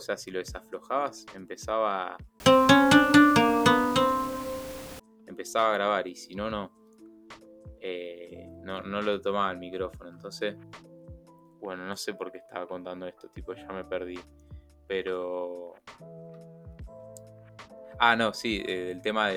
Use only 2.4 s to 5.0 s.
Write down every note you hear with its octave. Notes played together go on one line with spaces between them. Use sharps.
C4
C#4
D4
D4
A#3
B3
C4